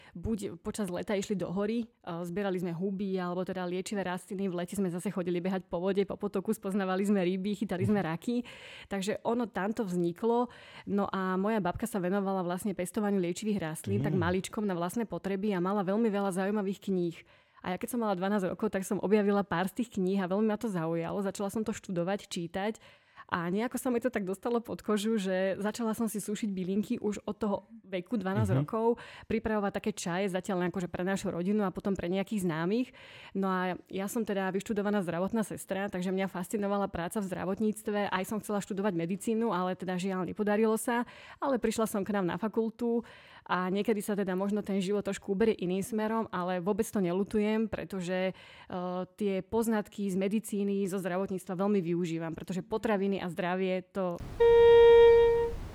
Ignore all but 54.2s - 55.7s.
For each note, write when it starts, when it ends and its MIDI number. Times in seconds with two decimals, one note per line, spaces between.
54.41 55.46 70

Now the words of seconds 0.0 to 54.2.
buď počas leta išli do hory, zbierali sme huby alebo teda liečivé rastliny, v lete sme zase chodili behať po vode, po potoku, spoznávali sme ryby, chytali sme raky. Takže ono tamto vzniklo. No a moja babka sa venovala vlastne pestovaniu liečivých rastlín, mm. tak maličkom na vlastné potreby a mala veľmi veľa zaujímavých kníh. A ja keď som mala 12 rokov, tak som objavila pár z tých kníh a veľmi ma to zaujalo. Začala som to študovať, čítať A nejako sa mi to tak dostalo pod kožu, že začala som si sušiť bylinky už od toho veku 12 uh-huh. Mhm. rokov, pripravovať také čaje zatiaľ akože pre našu rodinu a potom pre nejakých známych. No a ja som teda vyštudovaná zdravotná sestra, takže mňa fascinovala práca v zdravotníctve. Aj som chcela študovať medicínu, ale teda žiaľ nepodarilo sa. Ale prišla som k nám na fakultu a niekedy sa teda možno ten život trošku uberie iným smerom, ale vôbec to nelutujem, pretože uh, tie poznatky z medicíny, zo zdravotníctva veľmi využívam, pretože potraviny a zdravie to,